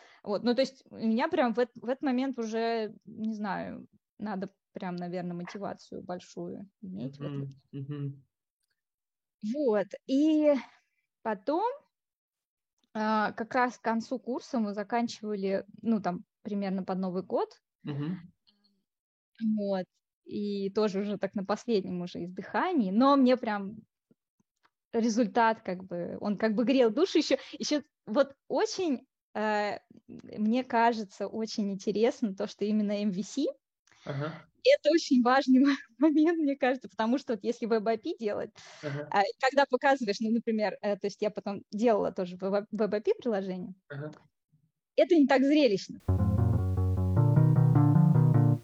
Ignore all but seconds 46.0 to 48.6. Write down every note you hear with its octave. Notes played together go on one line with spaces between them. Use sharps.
F#2
F2 G#2
F#2 A#2
F2
F#2
F#2
F#2
A#2 D3
B2 D#3
B2 D#3
A#2 D3
D3 F3
B2 D#3
A#2 D3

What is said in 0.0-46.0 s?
Вот, ну, то есть у меня прям в, в этот момент уже, не знаю, надо прям, наверное, мотивацию большую иметь. Uh-huh, uh-huh. Вот, и потом а, как раз к концу курса мы заканчивали, ну, там, примерно под Новый год. Угу. Вот, и тоже уже так на последнем уже издыхании, но мне прям результат как бы, он как бы грел душу еще, еще вот очень, э, мне кажется, очень интересно то, что именно MVC, ага это очень важный момент, мне кажется, потому что вот если WebAPI делать, uh-huh. когда показываешь, ну, например, э, то есть я потом делала тоже WebAPI приложение, uh-huh. Это не так зрелищно.